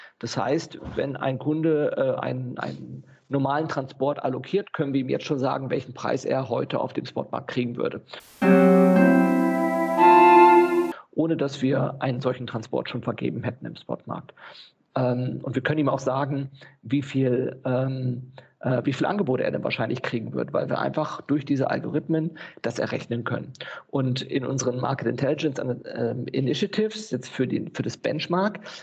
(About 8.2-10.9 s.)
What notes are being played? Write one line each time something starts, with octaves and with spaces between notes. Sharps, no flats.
F#3 C4 G4
C4 E4
F4 A5